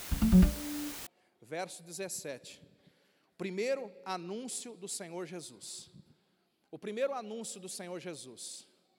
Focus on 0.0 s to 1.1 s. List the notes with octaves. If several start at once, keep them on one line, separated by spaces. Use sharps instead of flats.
C#4
A3
F#3
D4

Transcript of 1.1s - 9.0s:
verso 17, o primeiro anúncio do Senhor Jesus. O primeiro anúncio do Senhor Jesus.